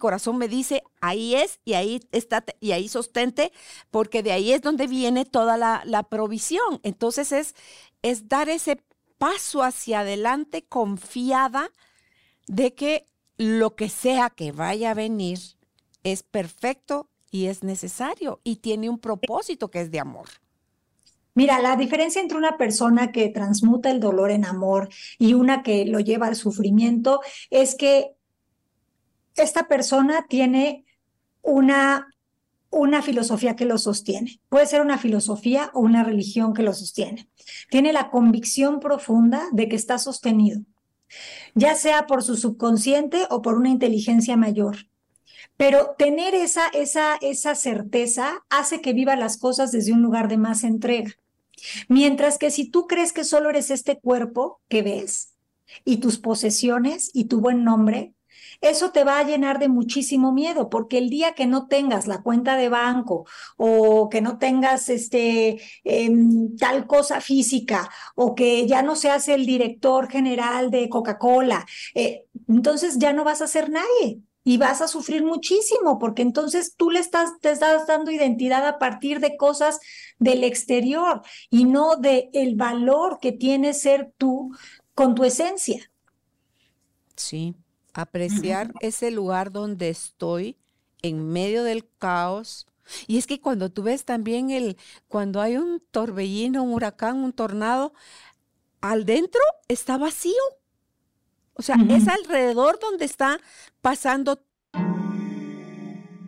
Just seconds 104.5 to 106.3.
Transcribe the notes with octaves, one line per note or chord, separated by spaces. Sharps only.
D#3 F3 F#3 G#3 D4